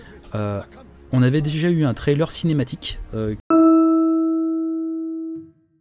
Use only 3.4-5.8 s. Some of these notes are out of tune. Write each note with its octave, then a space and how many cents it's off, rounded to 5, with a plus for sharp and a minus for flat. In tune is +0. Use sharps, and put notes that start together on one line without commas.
E4 -30 E6 +0